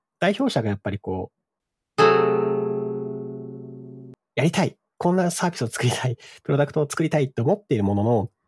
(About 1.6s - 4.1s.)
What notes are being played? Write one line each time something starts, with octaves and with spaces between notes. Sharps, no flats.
C3 F#3 A3 G#4